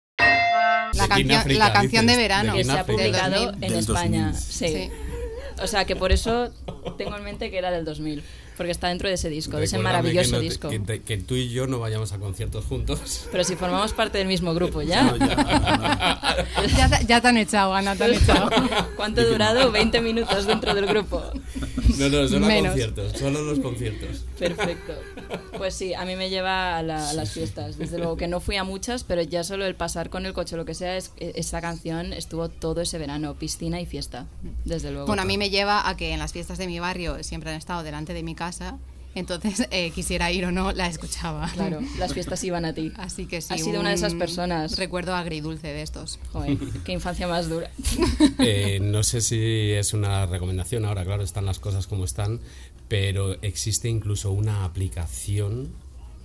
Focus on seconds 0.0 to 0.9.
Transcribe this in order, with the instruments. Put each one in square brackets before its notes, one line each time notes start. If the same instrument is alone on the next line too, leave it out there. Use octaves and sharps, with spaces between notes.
[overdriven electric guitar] F5 [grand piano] A#6 E7
[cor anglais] A3